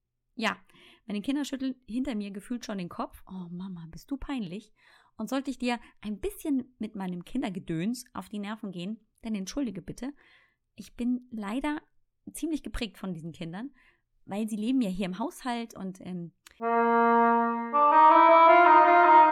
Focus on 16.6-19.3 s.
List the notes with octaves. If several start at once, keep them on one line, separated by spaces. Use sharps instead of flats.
A#3
D4
D#4
E4
E4
F4
D#4
F4
D#4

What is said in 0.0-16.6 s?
Ja, meine Kinder schütteln hinter mir gefühlt schon den Kopf. Oh Mama, bist du peinlich? Und sollte ich dir ein bisschen mit meinem Kindergedöns auf die Nerven gehen, dann entschuldige bitte. Ich bin leider ziemlich geprägt von diesen Kindern weil sie leben ja hier im Haushalt und ähm,